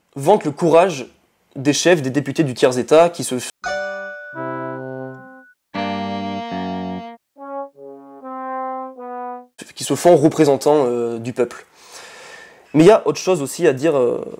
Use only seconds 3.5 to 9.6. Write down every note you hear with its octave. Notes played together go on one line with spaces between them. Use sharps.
G3 D5 F#5 D#6 F#6
C3 E4
C4
G2 A#3 D4
F#2
C#4
C#3
C4
B3